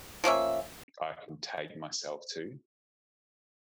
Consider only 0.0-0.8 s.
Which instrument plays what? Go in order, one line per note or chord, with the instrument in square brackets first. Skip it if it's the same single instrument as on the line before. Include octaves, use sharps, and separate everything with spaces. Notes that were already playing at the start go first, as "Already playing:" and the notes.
[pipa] F3 A#3 C#4 E5